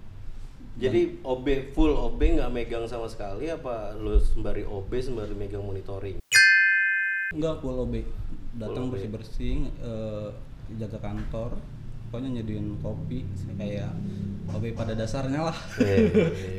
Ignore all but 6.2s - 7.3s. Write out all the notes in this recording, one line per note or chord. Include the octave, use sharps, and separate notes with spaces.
G6 A6 C7 D#7 F#7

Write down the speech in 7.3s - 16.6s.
enggak full OB datang Full OB. bersih bersih jaga kantor pokoknya nyediain kopi kayak OB pada dasarnya lah. Iya, iya, iya.